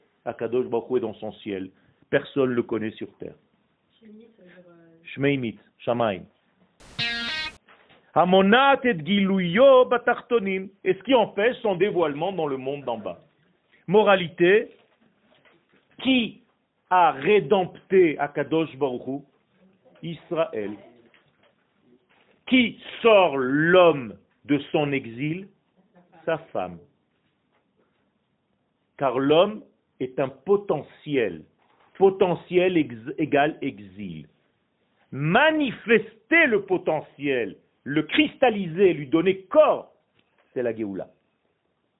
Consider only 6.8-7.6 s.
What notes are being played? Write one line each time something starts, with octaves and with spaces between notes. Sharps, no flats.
A#3
D#4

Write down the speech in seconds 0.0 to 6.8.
Akadosh Baruch est dans son ciel. Personne ne le connaît sur terre. Shmeimit, Shamaim.